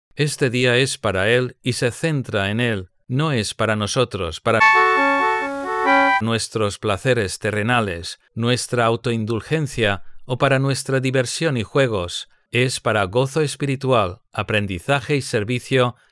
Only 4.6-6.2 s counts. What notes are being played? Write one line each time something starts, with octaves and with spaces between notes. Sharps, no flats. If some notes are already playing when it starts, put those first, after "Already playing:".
Already playing: A5 C#6
F#4 A4
C#4
F#4 A4
C#4
F#4 A4
C#4 G5 B5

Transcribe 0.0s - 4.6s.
Este día es para Él y se centra en Él, no es para nosotros, para